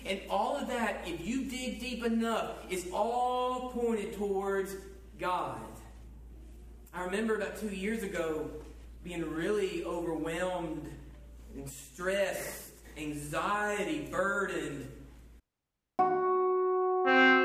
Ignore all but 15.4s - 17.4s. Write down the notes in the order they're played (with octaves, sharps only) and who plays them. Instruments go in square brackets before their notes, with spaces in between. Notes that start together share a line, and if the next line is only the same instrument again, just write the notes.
[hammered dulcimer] F#4
[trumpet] C4